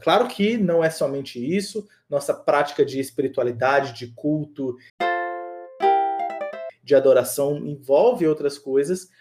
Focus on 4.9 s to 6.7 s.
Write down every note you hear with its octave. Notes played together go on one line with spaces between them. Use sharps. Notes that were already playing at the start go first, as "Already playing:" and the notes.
F4 A4 C5
E4 G4 A#4
F5
E5
D5
C5 E5